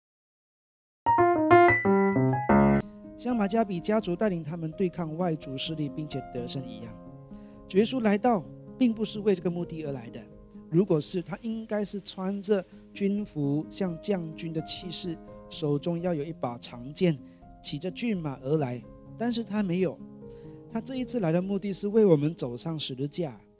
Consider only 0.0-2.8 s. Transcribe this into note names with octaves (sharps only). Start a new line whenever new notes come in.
A#5
F4
D#4
F4
B6
G3
C3
G#5
C#2